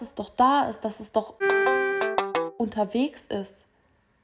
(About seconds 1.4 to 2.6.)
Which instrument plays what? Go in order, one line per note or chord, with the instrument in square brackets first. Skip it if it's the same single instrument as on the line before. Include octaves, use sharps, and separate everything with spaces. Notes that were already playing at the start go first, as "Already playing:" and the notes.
Already playing: [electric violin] G4
[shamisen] A3
C4
A3
G3
E3